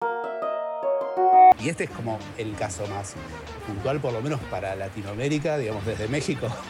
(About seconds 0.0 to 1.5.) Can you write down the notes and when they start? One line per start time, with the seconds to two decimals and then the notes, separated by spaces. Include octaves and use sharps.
0.02 A#3
0.24 E5
0.42 D#5
0.83 C#5
1.01 C6
1.17 F#4
1.33 D#4